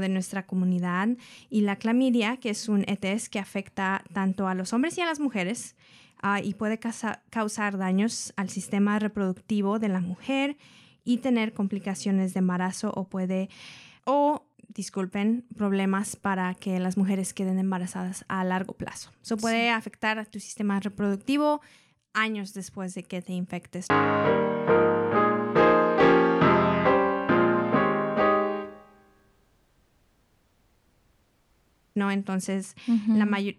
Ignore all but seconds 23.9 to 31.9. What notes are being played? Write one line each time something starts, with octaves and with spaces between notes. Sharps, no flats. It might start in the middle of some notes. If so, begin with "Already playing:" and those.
Already playing: G#2 D#3 G#3 C#4
D#3 G3 A#3
G#2 F3 A#3 D#4 A#4
A#2 G#3 D#4 G#4
F3 A#3 D#4 G#4 C5
F3 A#3 C#4 G4
F2 C3 F3 G#3
G3 C#4 G4 C5
A#2 F3 G#3 C4 F4
D#3 G#3 C4 G4 C#5
G#3 D#4 G4 C#5